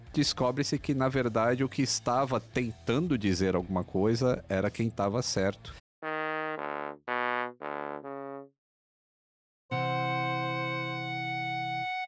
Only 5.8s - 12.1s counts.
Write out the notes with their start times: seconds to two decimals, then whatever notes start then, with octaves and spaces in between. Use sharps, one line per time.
6.03 D#3
6.58 D2
7.08 B2
7.61 D2
8.04 C#3
9.71 C3 E3 C5 F#5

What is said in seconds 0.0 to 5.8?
descobre-se que na verdade o que estava tentando dizer alguma coisa era quem estava certo.